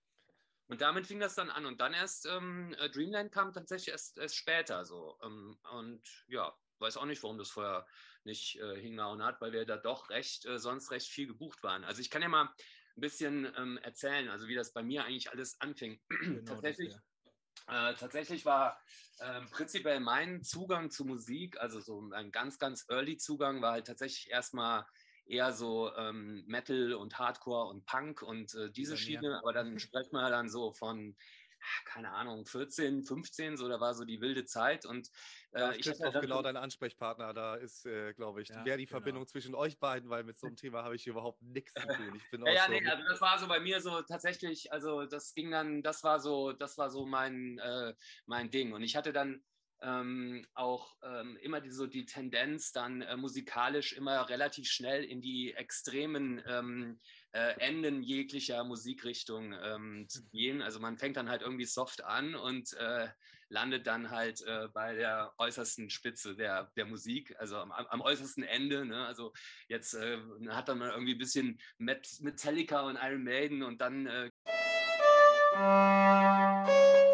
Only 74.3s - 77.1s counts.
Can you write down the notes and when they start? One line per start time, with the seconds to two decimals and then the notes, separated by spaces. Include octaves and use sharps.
74.49 E5
75.02 D5
75.57 G3
76.66 C#5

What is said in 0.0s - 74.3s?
und damit fing das dann an. Und dann erst ähm, äh, Dreamland kam tatsächlich erst, erst später so. Ähm, und ja, weiß auch nicht, warum das vorher nicht äh, hingehauen hat, weil wir da doch recht, äh, sonst recht viel gebucht waren. Also ich kann ja mal ein bisschen ähm, erzählen, also wie das bei mir eigentlich alles anfing. Genau, tatsächlich, äh, tatsächlich war ähm, prinzipiell mein Zugang zu Musik, also so ein ganz, ganz early Zugang, war halt tatsächlich erstmal eher so ähm, Metal und Hardcore und Punk und äh, diese Schiene, aber dann sprechen wir dann so von keine Ahnung, 14, 15, so, da war so die wilde Zeit. Und äh, ja, ich auch genau dein Ansprechpartner. Da ist, äh, glaube ich, ja, wer die genau. Verbindung zwischen euch beiden, weil mit so einem Thema habe ich überhaupt nichts zu tun. Ich bin ja, ja so nee, also das war so bei mir so tatsächlich, also das ging dann, das war so, das war so mein, äh, mein Ding. Und ich hatte dann ähm, auch ähm, immer die, so die Tendenz, dann äh, musikalisch immer relativ schnell in die extremen ähm, äh, Enden jeglicher Musikrichtung ähm, zu gehen. Also man fängt dann halt irgendwie soft an und äh, landet dann halt äh, bei der äußersten Spitze der, der Musik, also am, am äußersten Ende. Ne? Also jetzt äh, hat dann mal irgendwie ein bisschen Metallica und Iron Maiden und dann äh,